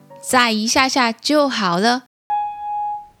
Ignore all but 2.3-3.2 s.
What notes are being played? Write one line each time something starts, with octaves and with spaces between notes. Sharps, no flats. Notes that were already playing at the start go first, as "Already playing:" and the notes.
Already playing: G#5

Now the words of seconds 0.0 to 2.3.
再一下下就好了。”